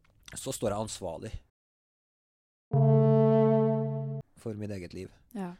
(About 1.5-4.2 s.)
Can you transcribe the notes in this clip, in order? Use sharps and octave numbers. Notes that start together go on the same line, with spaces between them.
C#3 A3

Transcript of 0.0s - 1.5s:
så står jeg ansvarlig